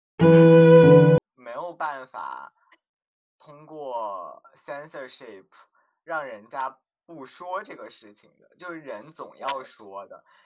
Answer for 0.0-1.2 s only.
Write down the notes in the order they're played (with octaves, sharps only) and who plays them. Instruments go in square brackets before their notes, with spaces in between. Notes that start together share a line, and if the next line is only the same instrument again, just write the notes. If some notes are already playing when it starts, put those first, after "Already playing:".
[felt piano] E3 [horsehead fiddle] B4
[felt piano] D3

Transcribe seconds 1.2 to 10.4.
没有办法 通过 censorship 让人家不说这个事情的，就是人总要说的。